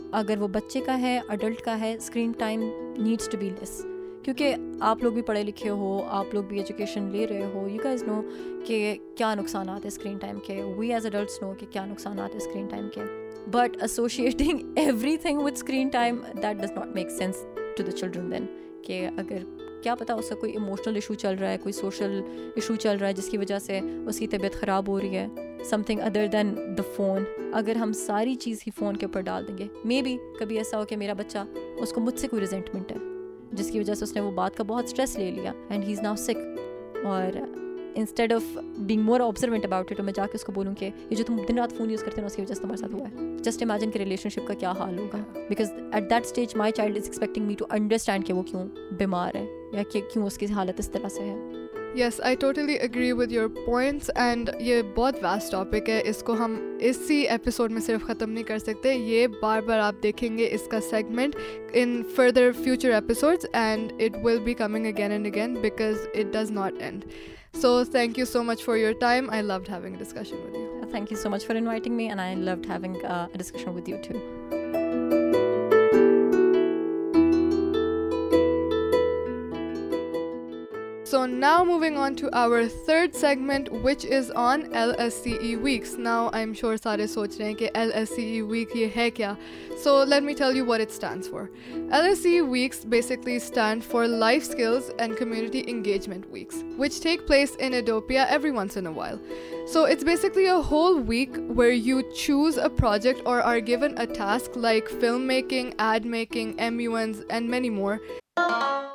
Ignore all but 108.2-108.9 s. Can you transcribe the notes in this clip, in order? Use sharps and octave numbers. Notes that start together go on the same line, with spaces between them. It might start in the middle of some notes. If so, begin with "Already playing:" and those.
F4
A#3
C#4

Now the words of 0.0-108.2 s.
اگر وہ بچے کا ہے اڈلٹ کا ہے screen time needs to be less کیونکہ آپ لوگ بھی پڑھے لکھے ہو آپ لوگ بھی ایجوکیشن لے رہے ہو یو گیز نو کہ کیا نقصانات ہیں اسکرین ٹائم کے وی ایز اڈلٹس نو کہ کیا نقصانات ہیں اسکرین ٹائم کے but associating everything with screen time that does not make sense to the children then کہ اگر کیا پتا اس کا کوئی ایموشنل ایشو چل رہا ہے کوئی سوشل ایشو چل رہا ہے جس کی وجہ سے اس کی طبیعت خراب ہو رہی ہے something other than the phone اگر ہم ساری چیز ہی فون کے اوپر ڈال دیں گے مے بی کبھی ایسا ہو کہ میرا بچہ اس کو مجھ سے کوئی ریزینٹمنٹ ہے جس کی وجہ سے اس نے وہ بات کا بہت اسٹریس لے لیا and he is now sick اور instead of being more observant about it میں جا کے اس کو بولوں کہ یہ جو تم دن رات فون یوز کرتے ہیں کی وجہ سے تمہارے ساتھ ہوا ہے جسٹ امیجن کے شپ کا کیا حال ہوگا because at that stage my child is expecting me to understand کہ وہ کیوں بیمار ہے یا کہ کیوں اس کی حالت اس طرح سے ہے yes I totally agree with your points and یہ بہت واسٹ ٹاپک ہے اس کو ہم اسی ایپیسوڈ میں صرف ختم نہیں کر سکتے یہ بار بار آپ دیکھیں گے اس کا segment in further future episodes and it will be coming again and again because it does not end so thank you so much for your time I loved having discussion with you thank you so much for inviting me and I loved having discussion with you too so now moving on to our third segment which is on L S C E weeks now I am sure سارے سوچ رہے ہیں کہ L S C E week یہ ہے کیا so let me tell you what it stand for L S C E weeks basically stand for life skills and community engagement weeks which take place انڈوپیا every once in a while so it's basically a whole week where you choose a project or are given a task like film making ad making M use and many more